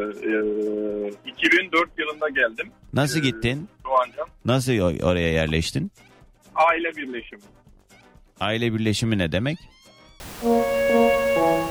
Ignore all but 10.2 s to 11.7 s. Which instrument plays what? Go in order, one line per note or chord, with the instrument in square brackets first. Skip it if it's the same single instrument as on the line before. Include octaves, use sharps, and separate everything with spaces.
[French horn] A#3 [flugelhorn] C#5
[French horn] A#3
E3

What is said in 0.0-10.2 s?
E, 2004 yılında geldim. Nasıl Ee, gittin? Doğancan. Nasıl oraya yerleştin? Aile birleşimi. Aile birleşimi ne demek?